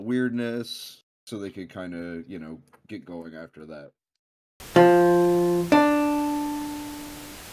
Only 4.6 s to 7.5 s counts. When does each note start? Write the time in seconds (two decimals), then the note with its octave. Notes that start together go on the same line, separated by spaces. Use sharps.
4.76 F3
5.72 D4